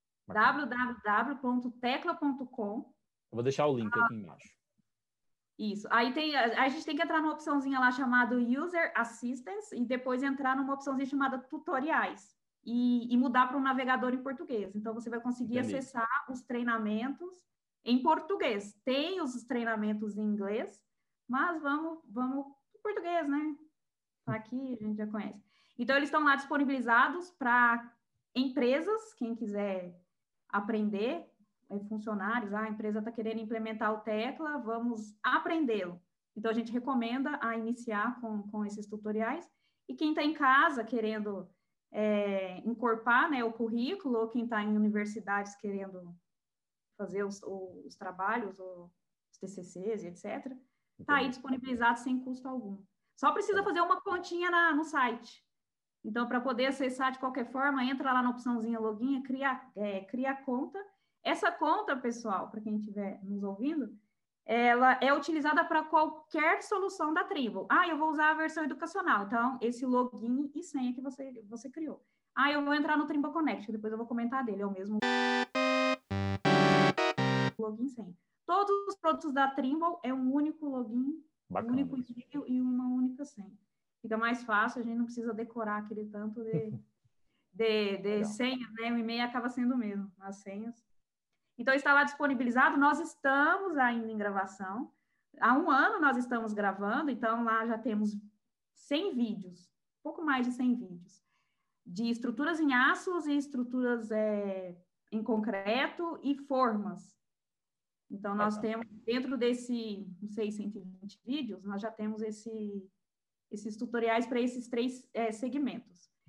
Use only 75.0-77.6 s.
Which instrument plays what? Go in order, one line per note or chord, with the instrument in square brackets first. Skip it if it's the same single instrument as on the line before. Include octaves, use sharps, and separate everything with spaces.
[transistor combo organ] B3 G4 A5
C4 D#5
G2
D3 F#3 G3 C#4 E4 G4
E4 F#4 A#4 D#5
C3 G3 A#4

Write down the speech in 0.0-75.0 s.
www.tecla.com. Eu vou deixar o link aqui embaixo. Isso. Aí tem, a, gente tem que entrar numa opçãozinha lá chamada User Assistance e depois entrar numa opçãozinha chamada Tutoriais e, e mudar para um navegador em português. Então você vai conseguir Entendi. acessar os treinamentos em português. Tem os treinamentos em inglês, mas vamos, vamos português, né? Tá aqui, a gente já conhece. Então eles estão lá disponibilizados para empresas, quem quiser aprender, é, funcionários, ah, a empresa está querendo implementar o Tecla, vamos aprendê-lo. Então, a gente recomenda a iniciar com, com esses tutoriais. E quem está em casa querendo é, encorpar né, o currículo, ou quem está em universidades querendo fazer os, os trabalhos, os TCCs e etc., está aí disponibilizado sem custo algum. Só precisa fazer uma continha na, no site. Então, para poder acessar de qualquer forma, entra lá na opçãozinha login, cria, é, cria conta essa conta, pessoal, para quem estiver nos ouvindo, ela é utilizada para qualquer solução da Tribo. Ah, eu vou usar a versão educacional. Então, esse login e senha que você, você criou. Ah, eu vou entrar no Trimble Connect, depois eu vou comentar dele, é o mesmo